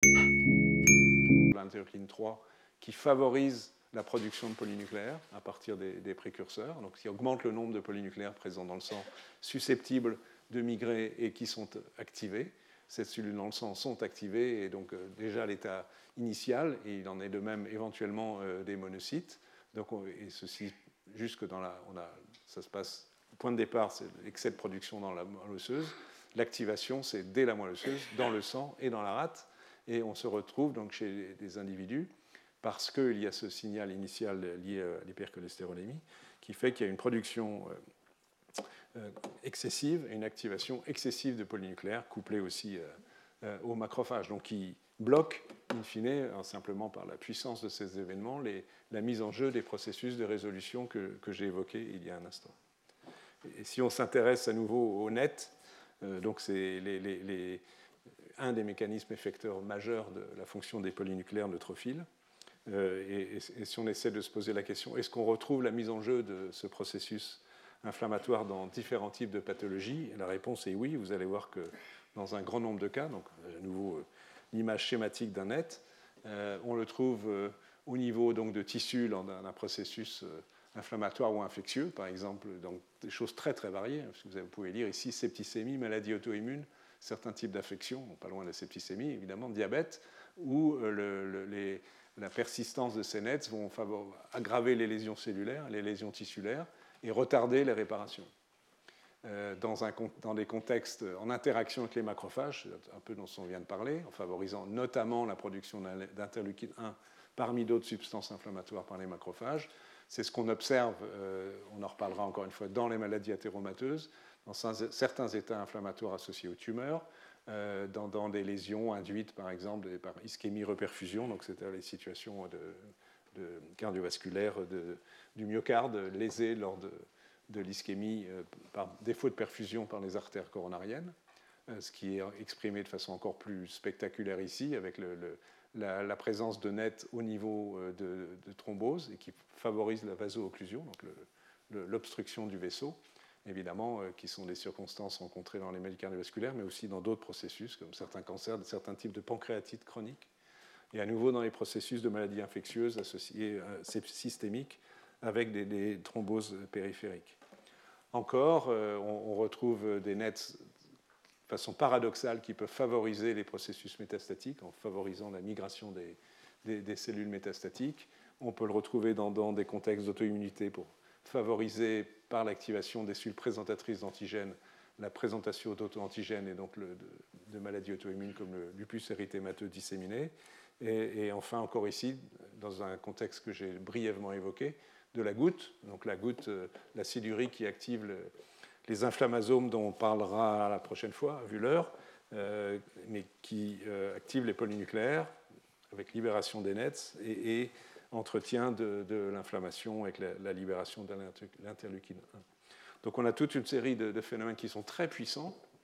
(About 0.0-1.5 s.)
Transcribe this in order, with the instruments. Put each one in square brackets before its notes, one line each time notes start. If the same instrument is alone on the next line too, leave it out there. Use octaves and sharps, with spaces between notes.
[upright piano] C#2 [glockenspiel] C#7
[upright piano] C#3 E3 G#3 C#4
[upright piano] C#2 [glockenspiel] D7
[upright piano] C#3 E3 G#3 C#4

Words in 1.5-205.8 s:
de l'interleukine 3, qui favorise la production de polynucléaires à partir des, des, précurseurs, donc qui augmente le nombre de polynucléaires présents dans le sang susceptibles de migrer et qui sont activés ces cellules dans le sang sont activées et donc euh, déjà l'état initial, et il en est de même éventuellement euh, des monocytes. Donc, et ceci, jusque dans la. On a, ça se passe. Le point de départ, c'est l'excès de production dans la moelle osseuse. L'activation, c'est dès la moelle osseuse, dans le sang et dans la rate. Et on se retrouve donc chez des individus parce qu'il y a ce signal initial lié à l'hypercholestérolémie qui fait qu'il y a une production euh, excessive et une activation excessive de polynucléaires, couplée aussi euh, euh, au macrophage, donc qui bloque, in fine, simplement par la puissance de ces événements, la mise en jeu des processus de résolution que, j'ai évoqués il y a un instant. Et si on s'intéresse à nouveau au net, donc c'est un des mécanismes effecteurs majeurs de la fonction des polynucléaires neutrophiles. et, si on essaie de se poser la question, est-ce qu'on retrouve la mise en jeu de ce processus inflammatoire dans différents types de pathologies La réponse est oui. Vous allez voir que dans un grand nombre de cas, donc à nouveau euh, l'image schématique d'un net, euh, on le trouve euh, au niveau donc, de tissus d'un processus inflammatoire ou infectieux, par exemple, donc des choses très très variées. Parce que vous pouvez lire ici septicémie, maladie auto-immune, certains types d'affections, pas loin de la septicémie évidemment, diabète, où la persistance de ces nets vont aggraver les lésions cellulaires, les lésions tissulaires, et retarder les réparations. Euh, dans, dans, des contextes en interaction avec les macrophages, un peu dont on vient de parler, en favorisant notamment la production d'interleukine 1 parmi d'autres substances inflammatoires par les macrophages. C'est ce qu'on observe, euh, on en reparlera encore une fois, dans les maladies athéromateuses, dans certains états inflammatoires associés aux tumeurs, euh, dans, des lésions induites par exemple par ischémie-reperfusion, donc c'était les situations de, cardiovasculaire du myocarde lésé lors de, l'ischémie euh, par défaut de perfusion par les artères coronariennes, euh, ce qui est exprimé de façon encore plus spectaculaire ici avec la, présence de net au niveau euh, de, thrombose et qui favorise la vaso-occlusion, donc l'obstruction du vaisseau, évidemment, qui sont des circonstances rencontrées dans les maladies cardiovasculaires, mais aussi dans d'autres processus, comme certains cancers, certains types de pancréatite chronique et à nouveau dans les processus de maladies infectieuses associées euh, systémiques avec des, thromboses périphériques. Encore, euh, on, retrouve des nets de façon paradoxale qui peuvent favoriser les processus métastatiques en favorisant la migration des, cellules métastatiques. On peut le retrouver dans, des contextes d'auto-immunité pour favoriser par l'activation des cellules présentatrices d'antigènes la présentation d'auto-antigènes et donc de, maladies auto-immunes comme le lupus érythémateux disséminé. Et, enfin, encore ici, dans un contexte que j'ai brièvement évoqué, de la goutte, donc la goutte, euh, l'acide urique qui active les inflammasomes dont on parlera la prochaine fois, vu l'heure, euh, mais qui euh, active les polynucléaires avec libération des nets et, entretien de, l'inflammation avec la, libération de l'interleukine 1. Donc on a toute une série de, phénomènes qui sont très puissants,